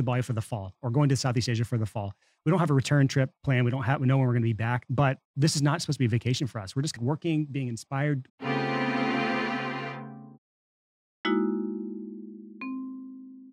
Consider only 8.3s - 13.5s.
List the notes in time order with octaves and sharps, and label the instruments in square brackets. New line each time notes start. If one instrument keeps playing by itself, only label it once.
[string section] C#3 A3 B3 C4 F4 G4
[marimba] G#3 A#3 D#4 E4 F#4
C4